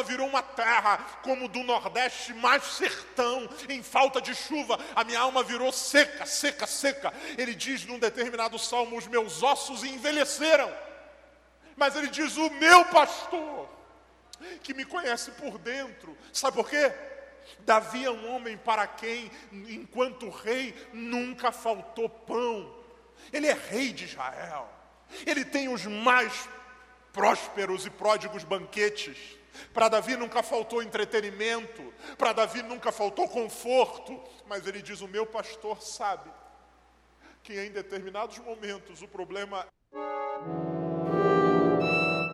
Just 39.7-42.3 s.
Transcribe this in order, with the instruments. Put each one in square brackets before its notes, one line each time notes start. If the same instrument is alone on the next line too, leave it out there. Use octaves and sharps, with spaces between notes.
[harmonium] D4 G#4 C#5
F#2 D3 E3
[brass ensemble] A#1 [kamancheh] G4
[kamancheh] E6